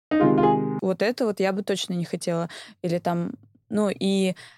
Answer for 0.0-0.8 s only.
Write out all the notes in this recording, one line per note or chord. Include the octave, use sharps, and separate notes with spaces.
D#4
C3 D#3 G#3 F4
F4
G#4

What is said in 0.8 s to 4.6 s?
Вот это вот я бы точно не хотела. Или там, ну, и